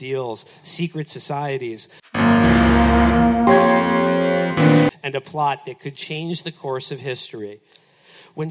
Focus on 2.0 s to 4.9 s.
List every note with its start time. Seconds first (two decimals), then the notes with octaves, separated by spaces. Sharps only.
2.14 G#1 F#2 A#3
2.44 C#2 E3 F3
3.47 F2 F3 G4 C#5 C6 G#6
4.57 A#2 D#3 B3 C4 D4